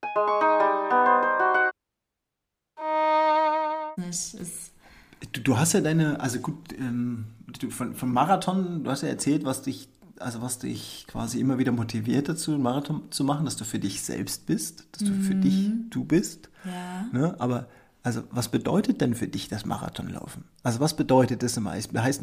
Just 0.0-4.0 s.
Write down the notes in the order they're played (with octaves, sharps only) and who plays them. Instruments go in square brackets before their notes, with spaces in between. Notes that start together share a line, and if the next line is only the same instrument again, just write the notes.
[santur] G#5
G#3
C#6
D#4
G3
B3
C5
C5
F#4
F#5
[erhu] D#4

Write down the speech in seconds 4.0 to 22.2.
nicht, ist. Du, du hast ja deine, also gut, ähm, du, von, von Marathon, du hast ja erzählt, was dich, also was dich quasi immer wieder motiviert dazu, einen Marathon zu machen, dass du für dich selbst bist, dass du für dich du bist. Ja. Ne? Aber also was bedeutet denn für dich das Marathonlaufen? Also was bedeutet das immer? Es heißt